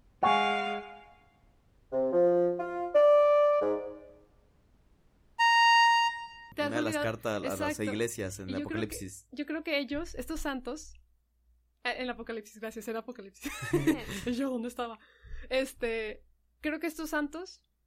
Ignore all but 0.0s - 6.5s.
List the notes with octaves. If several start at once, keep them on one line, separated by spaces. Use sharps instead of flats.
G#3 F5 F#5 G#5 C#6
C3
F3
F4
D5
G#2
A#5